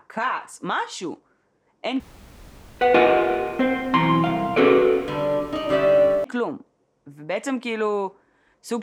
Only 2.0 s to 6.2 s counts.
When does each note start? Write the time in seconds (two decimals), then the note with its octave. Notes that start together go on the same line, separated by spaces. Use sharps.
2.81 B4 F#5
2.94 F4 G4 A#4 D#5 F#5 G#5
3.59 C4 C5
3.94 B1 E3 A#5 C6
4.24 C2 F5
4.56 C#4 F#4 G#4 A4 B4 D5
5.08 D3 G3
5.53 D#4 D5
5.69 D3 G3 C#4 D5 E5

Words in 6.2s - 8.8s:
כלום. ובעצם כאילו, סוג